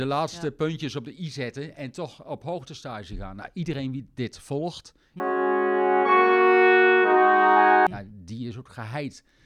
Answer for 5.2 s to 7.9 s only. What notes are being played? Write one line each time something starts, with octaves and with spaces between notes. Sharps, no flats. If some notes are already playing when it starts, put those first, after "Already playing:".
Already playing: G#3 C#4 F#4
A#3 F#4 C#6
G#3 D#4 F#4 A#5
G#5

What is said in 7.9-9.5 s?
ja, die is ook geheid